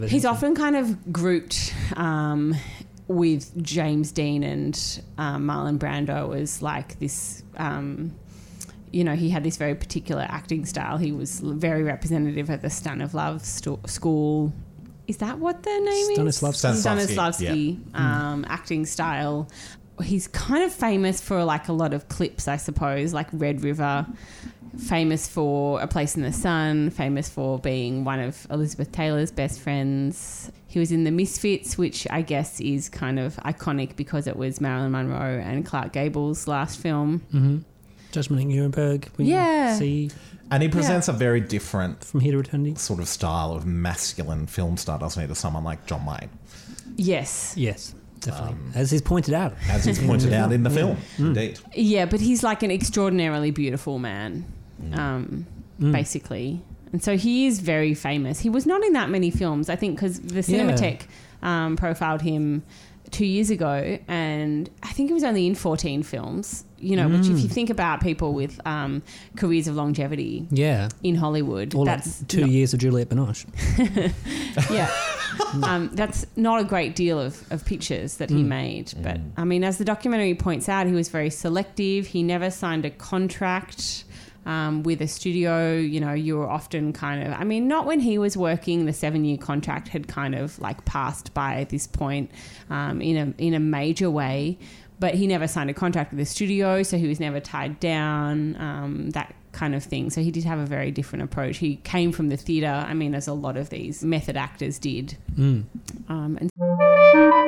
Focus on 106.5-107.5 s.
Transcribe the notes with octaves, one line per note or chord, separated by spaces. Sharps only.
F3
D5
D5
D#4
B5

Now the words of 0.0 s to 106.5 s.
of? He's often kind of grouped um, with James Dean and um, Marlon Brando as like this. Um, you know, he had this very particular acting style. He was very representative at the Stun of Love sto- school. Is that what the name Stanislavski. is? Stanislavski, Stanislavski um, acting style. He's kind of famous for like a lot of clips, I suppose, like Red River. Famous for A Place in the Sun, famous for being one of Elizabeth Taylor's best friends. He was in The Misfits, which I guess is kind of iconic because it was Marilyn Monroe and Clark Gable's last film. Mm-hmm. Judgment at Nuremberg. We Yeah. See And he presents a very different from here to eternity. sort of style of masculine film star, doesn't he, to someone like John Wayne, Yes. Yes, definitely. As is pointed out. as he's pointed out in the film. Indeed. Yeah, but he's like an extraordinarily beautiful man, um, basically. And so he is very famous. He was not in that many films, I think, because the Yeah. Um, profiled him two years ago, and I think it was only in 14 films. You know, which if you think about people with um, careers of longevity Yeah. in Hollywood, Or that's like two not- years of Juliette Binoche. yeah. um, that's not a great deal of, of pictures that he made. But I mean, as the documentary points out, he was very selective. He never signed a contract um, with a studio. You know, you were often kind of, I mean, not when he was working, the seven year contract had kind of like passed by at this point um, in, a, in a major way. But he never signed a contract with the studio, so he was never tied down. Um, that kind of thing. So he did have a very different approach. He came from the theatre. I mean, as a lot of these method actors did. Mm. Um, and